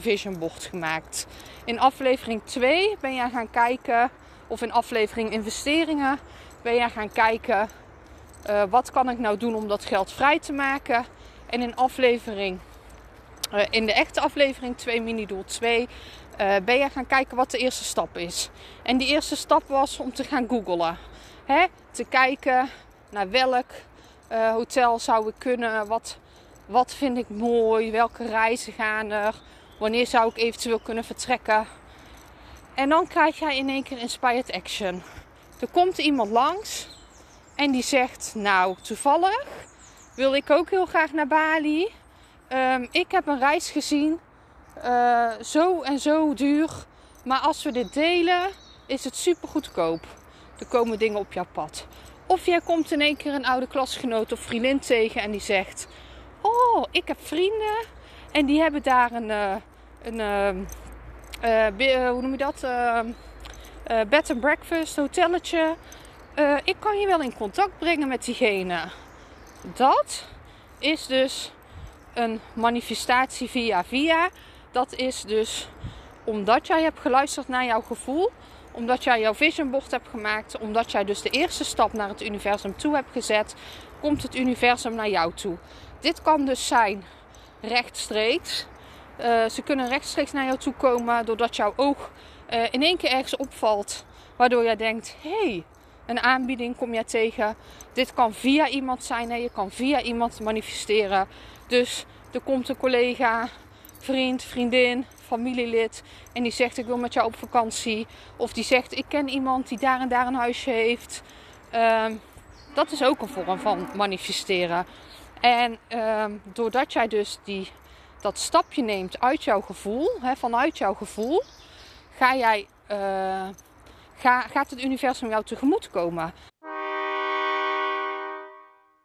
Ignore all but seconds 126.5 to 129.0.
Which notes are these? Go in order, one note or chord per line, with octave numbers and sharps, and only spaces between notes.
D#4 G4 B4 C#6